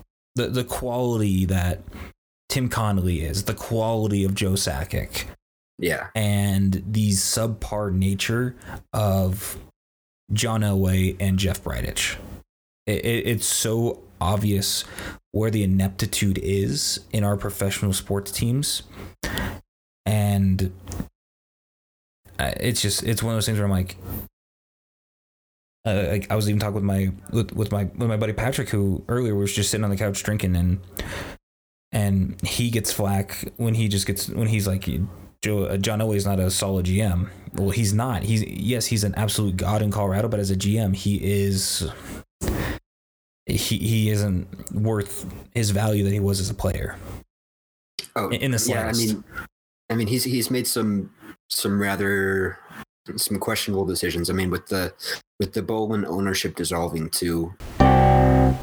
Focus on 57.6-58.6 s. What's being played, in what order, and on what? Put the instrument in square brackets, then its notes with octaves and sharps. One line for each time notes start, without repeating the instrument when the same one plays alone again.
[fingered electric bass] C2 [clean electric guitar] C4 F#4 [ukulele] D5 G5